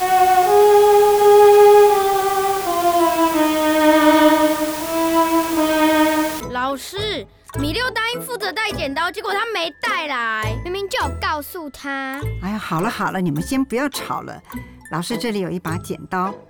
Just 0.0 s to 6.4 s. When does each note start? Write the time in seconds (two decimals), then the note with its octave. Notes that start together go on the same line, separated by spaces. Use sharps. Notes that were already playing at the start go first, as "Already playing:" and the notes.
Already playing: F#4
0.45 G#4
1.17 G#4
1.90 G4
2.64 F4
2.99 E4
3.37 D#4
4.82 E4
5.55 D#4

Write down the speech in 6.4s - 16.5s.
老师，米六答应负责带剪刀，结果他没带来，明明就有告诉他。哎呀，好了好了，你们先不要吵了。老师这里有一把剪刀，